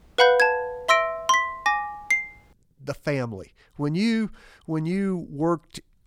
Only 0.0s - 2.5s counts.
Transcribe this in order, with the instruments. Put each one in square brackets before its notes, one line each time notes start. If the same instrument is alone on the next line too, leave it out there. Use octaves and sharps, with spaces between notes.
[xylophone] B4 F5 F#5 B5 F#6 G6
A5 G#6
E5 C6 E6 A#6 D7
C6 B6
G#5 D6 A#6
C7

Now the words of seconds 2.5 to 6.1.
the family. When you when you worked